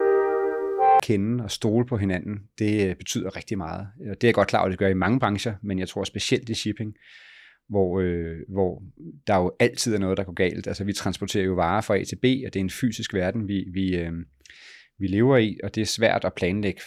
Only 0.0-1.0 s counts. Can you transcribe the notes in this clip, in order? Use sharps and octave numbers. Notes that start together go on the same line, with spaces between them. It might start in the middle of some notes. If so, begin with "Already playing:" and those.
Already playing: D#4 G4 A#4
A4 C5 G5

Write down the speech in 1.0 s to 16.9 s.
kende og stole på hinanden, det øh, betyder rigtig meget. Og det er jeg godt klar over, at det gør i mange brancher, men jeg tror specielt i shipping, hvor, øh, hvor der jo altid er noget, der går galt. Altså vi transporterer jo varer fra A til B, og det er en fysisk verden, vi, vi, øh, vi lever i, og det er svært at planlægge.